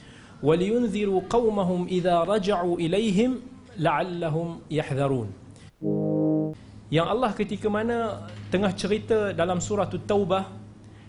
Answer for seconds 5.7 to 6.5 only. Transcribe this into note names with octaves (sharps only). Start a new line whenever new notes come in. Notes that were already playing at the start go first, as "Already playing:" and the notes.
G#2 D#3